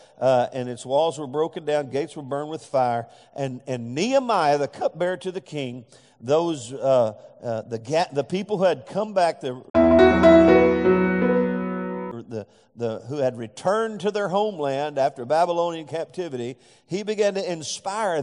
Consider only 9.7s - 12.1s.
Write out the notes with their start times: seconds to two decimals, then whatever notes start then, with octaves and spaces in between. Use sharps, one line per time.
9.74 E2 E4
9.91 E4
9.99 F#4
10.11 F#3
10.23 E4
10.48 B3 F#4
10.85 F#3
11.22 B3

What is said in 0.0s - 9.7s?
uh, and its walls were broken down, gates were burned with fire. And, and Nehemiah, the cupbearer to the king, those, uh, uh the, the people who had come back, the,